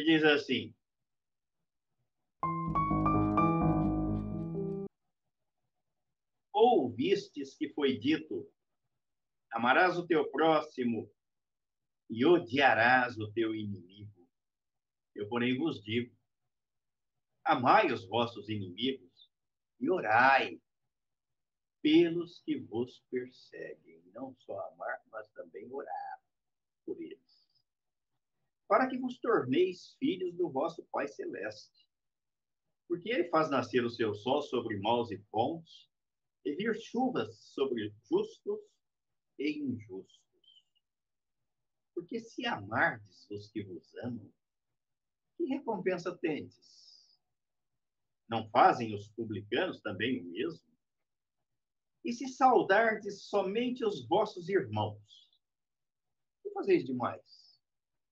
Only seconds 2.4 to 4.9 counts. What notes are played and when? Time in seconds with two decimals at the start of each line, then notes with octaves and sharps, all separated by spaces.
2.43 E3 C6
2.67 G#1
2.75 C#6
2.90 G#1
3.06 D6
3.14 G#2
3.37 E3 D6
3.61 G#1
3.84 G#1
4.08 G#2
4.31 E3
4.55 G3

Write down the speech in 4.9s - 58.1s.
Ouvistes que foi dito: Amarás o teu próximo e odiarás o teu inimigo. Eu, porém, vos digo: Amai os vossos inimigos e orai pelos que vos perseguem. Não só amar, mas também orar por eles. Para que vos torneis filhos do vosso Pai Celeste. Porque ele faz nascer o seu sol sobre maus e bons, e vir chuvas sobre justos e injustos. Porque se amardes os que vos amam, que recompensa tendes? Não fazem os publicanos também o mesmo? E se saudardes somente os vossos irmãos, que fazeis demais?